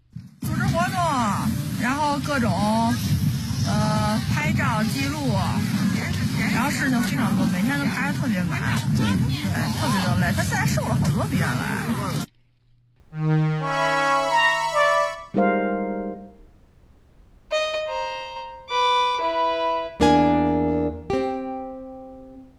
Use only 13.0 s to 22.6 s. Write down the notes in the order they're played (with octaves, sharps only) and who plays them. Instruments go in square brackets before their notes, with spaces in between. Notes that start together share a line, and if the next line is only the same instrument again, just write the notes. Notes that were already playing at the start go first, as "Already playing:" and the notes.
[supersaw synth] D#3
[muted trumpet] C#4 [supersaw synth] E5 B5 C#6
[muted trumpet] A#5
D5
[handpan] G3 G#3 D#4 A#4 C5 F5
[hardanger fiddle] D#5
C5 A#5
B4 D6
E4 B4
[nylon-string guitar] E2 A#3 D4 A#4 D5 G#5
C4 G4